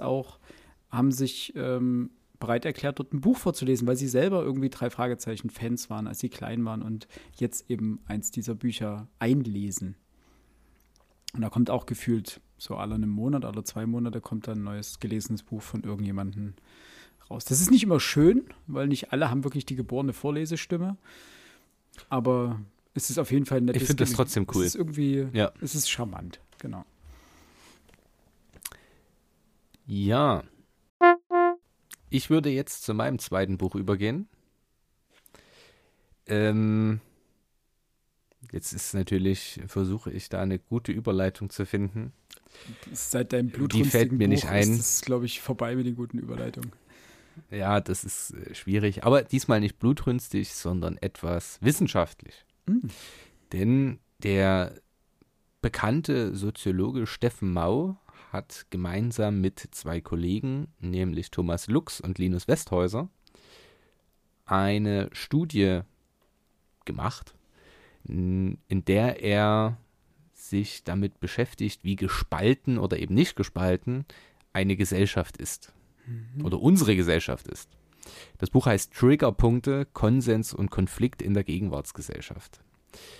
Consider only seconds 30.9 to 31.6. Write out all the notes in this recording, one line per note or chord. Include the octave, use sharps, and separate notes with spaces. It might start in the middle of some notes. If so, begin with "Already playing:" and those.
F4
F4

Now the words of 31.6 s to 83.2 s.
ich würde jetzt zu meinem zweiten Buch übergehen. Ähm, jetzt ist natürlich, versuche ich da eine gute Überleitung zu finden. Seit deinem Die blutrünstigen fällt mir nicht Buch ein. ist es, glaube ich, vorbei mit den guten Überleitungen. Ja, das ist äh, schwierig, aber diesmal nicht blutrünstig, sondern etwas wissenschaftlich. Mhm. Denn der bekannte Soziologe Steffen Mau hat gemeinsam mit zwei Kollegen, nämlich Thomas Lux und Linus Westhäuser, eine Studie gemacht, in der er sich damit beschäftigt, wie gespalten oder eben nicht gespalten eine Gesellschaft ist oder unsere Gesellschaft ist. Das Buch heißt Triggerpunkte, Konsens und Konflikt in der Gegenwartsgesellschaft.